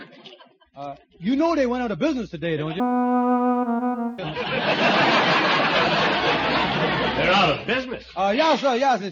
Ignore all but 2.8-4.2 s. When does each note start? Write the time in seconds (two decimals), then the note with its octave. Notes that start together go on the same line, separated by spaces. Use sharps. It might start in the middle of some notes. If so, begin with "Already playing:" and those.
Already playing: B3
3.65 A#3
3.80 B3
3.96 A#3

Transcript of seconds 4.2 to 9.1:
They're out of business. Uh, yes, sir, yes, sir.